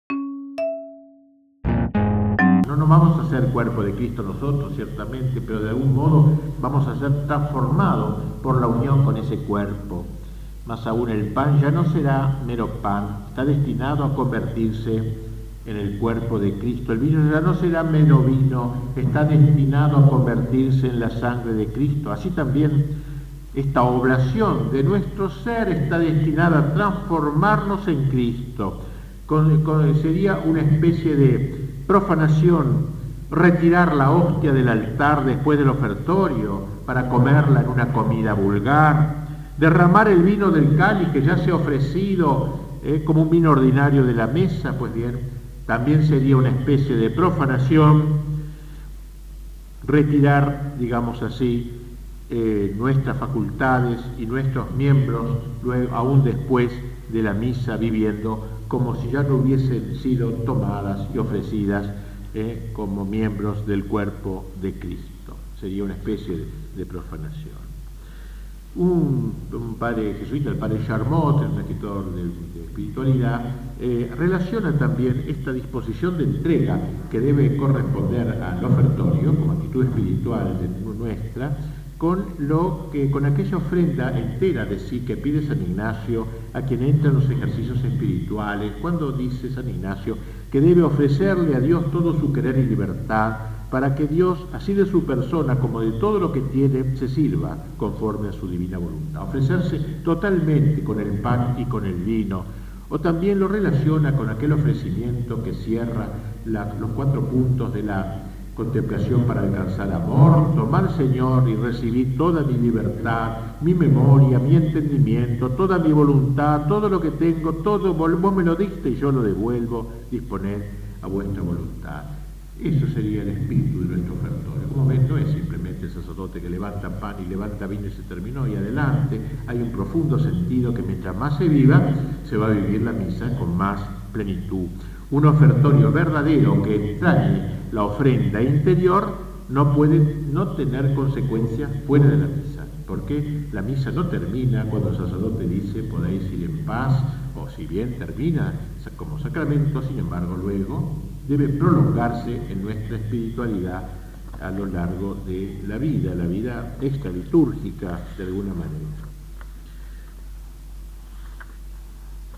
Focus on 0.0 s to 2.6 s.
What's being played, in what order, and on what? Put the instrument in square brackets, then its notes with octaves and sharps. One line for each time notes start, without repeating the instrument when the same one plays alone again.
[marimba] C#4
E5
[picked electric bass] C2 F2 A#2
F1 G#2 G#3
[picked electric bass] G2 [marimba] F#3 C4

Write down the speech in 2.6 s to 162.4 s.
No nos vamos a hacer cuerpo de Cristo nosotros, ciertamente, pero de algún modo vamos a ser transformados por la unión con ese cuerpo. Más aún el pan ya no será mero pan, está destinado a convertirse en el cuerpo de Cristo. El vino ya no será mero vino, está destinado a convertirse en la sangre de Cristo. Así también esta oblación de nuestro ser está destinada a transformarnos en Cristo. sería una especie de profanación retirar la hostia del altar después del ofertorio para comerla en una comida vulgar, derramar el vino del cáliz que ya se ha ofrecido eh, como un vino ordinario de la mesa, pues bien, también sería una especie de profanación retirar, digamos así, eh, nuestras facultades y nuestros miembros, luego, aún después de la misa, viviendo como si ya no hubiesen sido tomadas y ofrecidas eh, como miembros del cuerpo de Cristo. Sería una especie de, profanación. Un, padre jesuita, el padre Charmot, un escritor de, espiritualidad, eh, relaciona también esta disposición de entrega que debe corresponder al ofertorio como actitud espiritual de nuestra, con, lo que, con aquella ofrenda entera de sí que pide San Ignacio a quien entra en los ejercicios espirituales, cuando dice San Ignacio que debe ofrecerle a Dios todo su querer y libertad, para que Dios, así de su persona como de todo lo que tiene, se sirva conforme a su divina voluntad. Ofrecerse totalmente con el pan y con el vino, o también lo relaciona con aquel ofrecimiento que cierra los cuatro puntos de la contemplación para alcanzar amor, tomar Señor y recibir toda mi libertad, mi memoria, mi entendimiento, toda mi voluntad, todo lo que tengo, todo, vos me lo diste y yo lo devuelvo, disponer a vuestra voluntad. Eso sería el espíritu de nuestro ofertorio. Como ven, no es simplemente el sacerdote que levanta pan y levanta vino y se terminó y adelante. Hay un profundo sentido que mientras más se viva, se va a vivir la misa con más plenitud. Un ofertorio verdadero que extrañe la ofrenda interior no puede no tener consecuencias fuera de la misa, porque la misa no termina cuando el sacerdote dice podéis ir en paz, o si bien termina como sacramento, sin embargo luego debe prolongarse en nuestra espiritualidad a lo largo de la vida, la vida extralitúrgica de alguna manera.